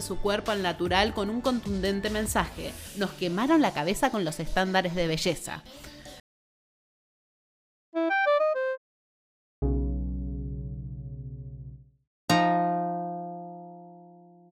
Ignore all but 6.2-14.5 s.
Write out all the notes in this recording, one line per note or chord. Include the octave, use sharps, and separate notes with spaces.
E4
G5
D5
D#5
C5
B1 C#3
F3 D#4 A#5